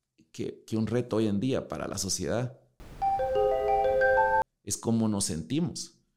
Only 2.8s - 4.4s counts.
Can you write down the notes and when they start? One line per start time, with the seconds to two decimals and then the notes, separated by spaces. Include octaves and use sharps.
3.02 G5
3.19 C5
3.35 G#4
3.51 E5
3.68 G5
3.84 C5
4.01 G6
4.17 A5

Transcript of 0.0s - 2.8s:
que, un reto hoy en día para la sociedad